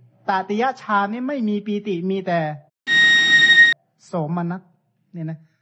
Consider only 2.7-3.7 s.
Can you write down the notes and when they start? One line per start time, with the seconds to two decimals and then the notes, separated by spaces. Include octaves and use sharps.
2.90 A#6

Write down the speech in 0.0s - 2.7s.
ตติยฌานนี่ไม่มีปีติมีแต่